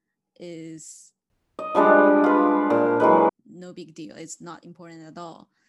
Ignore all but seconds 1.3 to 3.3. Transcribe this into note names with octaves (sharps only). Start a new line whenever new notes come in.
D#5
F3 G3 G#3 D4
F4 B4
A#2
E3 F#3 G#3 B4